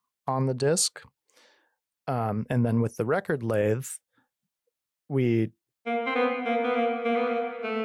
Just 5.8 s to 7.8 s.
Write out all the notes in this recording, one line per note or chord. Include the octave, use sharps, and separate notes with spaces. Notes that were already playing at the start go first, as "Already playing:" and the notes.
A#3
C4
B3
A#3
B3
A#3
A#3
B3
A#3
A3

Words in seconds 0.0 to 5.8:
on the disc. Um, and then with the record lathe, we